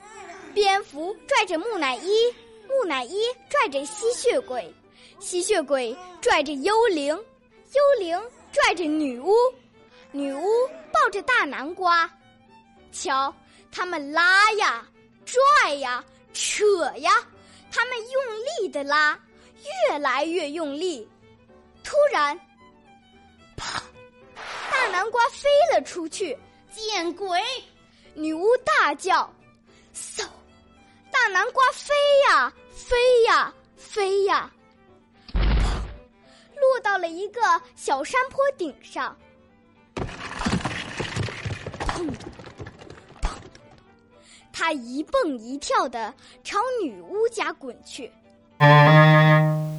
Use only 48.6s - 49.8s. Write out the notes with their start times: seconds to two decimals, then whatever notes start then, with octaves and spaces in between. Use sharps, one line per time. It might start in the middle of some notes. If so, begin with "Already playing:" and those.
Already playing: D3
48.87 D#3